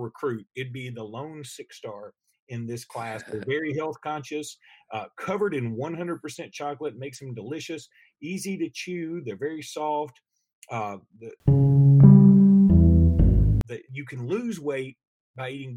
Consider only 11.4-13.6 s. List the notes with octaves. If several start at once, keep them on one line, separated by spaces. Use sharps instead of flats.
C#3
G3
E2
G#1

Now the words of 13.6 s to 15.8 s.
the, you can lose weight by eating